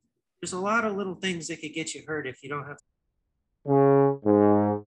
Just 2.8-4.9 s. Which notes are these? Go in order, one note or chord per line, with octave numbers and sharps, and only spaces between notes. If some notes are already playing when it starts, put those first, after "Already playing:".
C#3
G#2